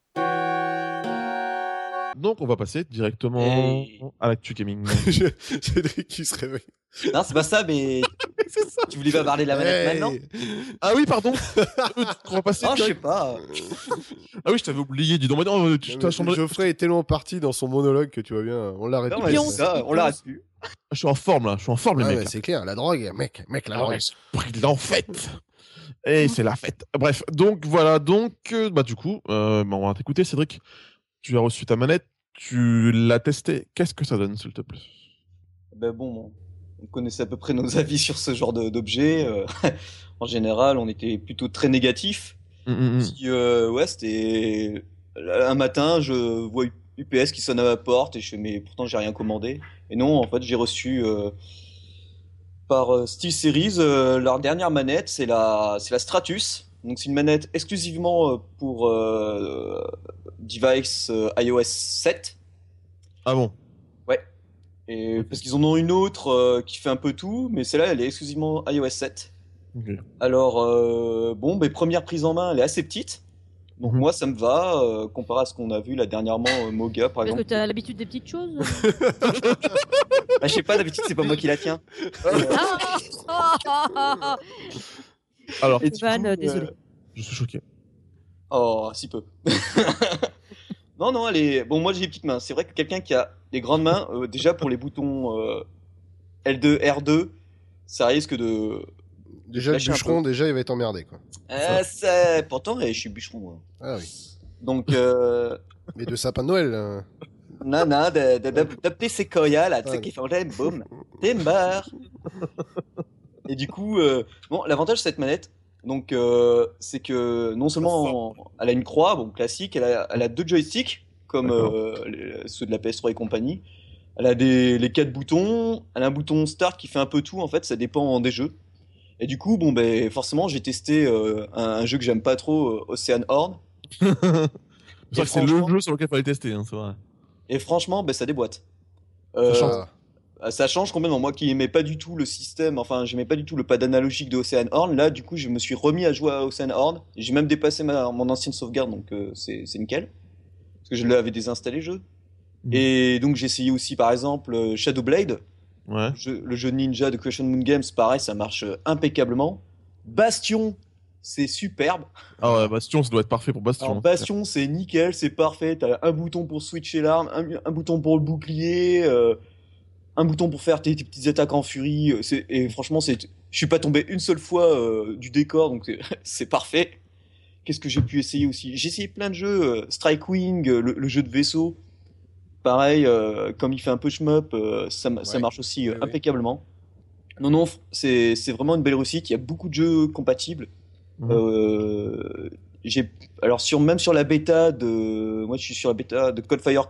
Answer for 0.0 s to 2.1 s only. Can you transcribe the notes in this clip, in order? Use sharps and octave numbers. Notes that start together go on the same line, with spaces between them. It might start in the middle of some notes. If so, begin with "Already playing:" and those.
E3 F#4 C#5 G5
A#3 F#4 C#5 G5
F#4 C#5 G5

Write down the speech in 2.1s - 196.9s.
Donc, on va passer directement Hey. à l'actu gaming. Je- Cédric qui se réveille. Non, c'est pas ça, mais C'est ça. tu voulais pas parler de la manette Hey maintenant Ah oui, pardon. Euh, on va passer. Non, je sais direct- pas. Ah oui, je t'avais oublié. Dis donc, mais non, tu t'as changé. Geoffrey est tellement parti dans son monologue que tu vois bien, on l'arrête Non, plus. mais Pion. c'est ça, on l'arrête plus. Je suis en forme là. Je suis en forme, les Ah mecs. ouais, c'est clair, la drogue, mec, mec, la Ah drogue. ouais, esprit de l'enfête. Et c'est la fête. Bref, donc voilà, donc euh, bah du coup, euh, bah, on va t'écouter, Cédric. Tu as reçu ta manette, tu l'as testée. Qu'est-ce que ça donne, s'il te plaît? Ben bon, on connaissait à peu près nos avis sur ce genre d'objet. Euh, en général, on était plutôt très négatif. Mm, mm, euh, ouais, c'était un matin, je vois UPS qui sonne à ma porte et je fais mais pourtant j'ai rien commandé. Et non, en fait, j'ai reçu euh, par euh, SteelSeries euh, leur dernière manette, c'est la c'est la Stratus. Donc c'est une manette exclusivement pour device iOS 7. Ah bon? Ouais. Et parce qu'ils en ont une autre qui fait un peu tout, mais celle-là elle est exclusivement iOS 7. Alors bon, mes premières prises en main, elle est assez petite. Donc mhm. moi, ça me va, euh, comparé à ce qu'on a vu là dernièrement, euh, Moga par exemple. Est-ce que tu as l'habitude des petites choses? Bah, Je sais pas, d'habitude c'est pas moi qui la tiens. Alors, Van, désolé. Je suis choqué. Oh, si peu. non, non, elle est... Bon, moi j'ai des petites mains. C'est vrai que quelqu'un qui a des grandes mains, euh, déjà pour les boutons L2, R2, ça risque de Déjà, le bûcheron, déjà, il va être emmerdé, quoi. Euh, Pourtant, je suis bûcheron, moi. Ah oui. Donc, euh... Mais de sapin de Noël, hein. Non, non, de, de petits séquoias, là, tu sais, qui font boum, timber. Et du coup, euh, bon, l'avantage de cette manette, donc, euh, c'est que non seulement elle a une croix, bon, classique, elle a, elle a deux joysticks, comme euh, ceux de la PS3 et compagnie. Elle a des, les quatre boutons, elle a un bouton start qui fait un peu tout, en fait, ça dépend des jeux. Et du coup, bon, ben, forcément, j'ai testé euh, un, jeu que j'aime pas trop, euh, Ocean Horn. c'est le jeu sur lequel il fallait tester, hein, c'est vrai. Et franchement, ben, ça déboîte. Euh, ça. Ça change complètement. Moi qui aimais pas du tout le système, enfin, j'aimais pas du tout le pad analogique de Ocean Horn, là, du coup, je me suis remis à jouer à Ocean Horn. J'ai même dépassé ma, mon ancienne sauvegarde, donc c'est nickel. Parce que je l'avais désinstallé le jeu. Mm. Et donc, j'ai essayé aussi, par exemple, Shadow Blade le jeu Ninja de Question Moon Games, pareil, ça marche euh, impeccablement. Bastion, c'est superbe. Ah ouais, Bastion, ça doit être parfait pour Bastion. Bastion, c'est nickel, c'est parfait. T'as un bouton pour switcher l'arme, un, bouton pour le bouclier, euh, un bouton pour faire tes, petites attaques en furie. Euh, et franchement, c'est, je suis pas tombé une seule fois du décor, donc c'est parfait. Qu'est-ce que j'ai pu essayer aussi? J'ai essayé plein de jeux, Strike Wing, le, jeu de vaisseau pareil, euh, comme il fait un peu shmup, euh, ça, ça, marche aussi euh, impeccablement. Non, non, c'est vraiment une belle réussite. Il y a beaucoup de jeux compatibles. Mhm. j'ai alors sur même sur la bêta de moi je suis sur la bêta de Coldfire